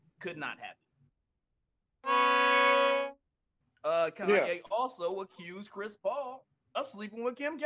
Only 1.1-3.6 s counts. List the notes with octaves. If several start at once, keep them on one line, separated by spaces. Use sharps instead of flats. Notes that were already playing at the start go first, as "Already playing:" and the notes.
B3 C#4 C#5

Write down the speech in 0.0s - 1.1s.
could not happen.